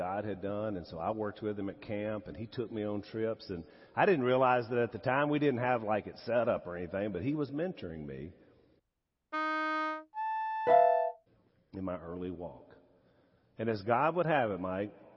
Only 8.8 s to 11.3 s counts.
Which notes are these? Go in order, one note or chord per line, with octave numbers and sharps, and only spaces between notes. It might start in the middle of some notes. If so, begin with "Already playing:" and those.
D#4
A5
B4 E5 F5